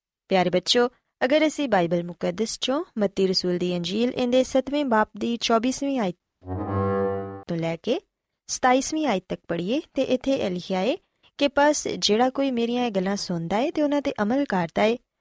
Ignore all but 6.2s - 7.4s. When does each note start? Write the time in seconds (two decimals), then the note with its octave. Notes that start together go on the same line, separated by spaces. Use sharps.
6.44 F#2
6.54 G#2
6.63 G2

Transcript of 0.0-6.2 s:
ਪਿਆਰੇ ਬੱਚੋ ਅਗਰ ਅਸੀਂ ਬਾਈਬਲ ਮੁਕੱਦਸ 'ਚੋਂ ਮੱਤੀ ਰਸੂਲ ਦੀ ਅੰਜੀਲ ਇਹਦੇ 7ਵੇਂ ਬਾਪ ਦੀ 24ਵੀਂ ਆਇਤ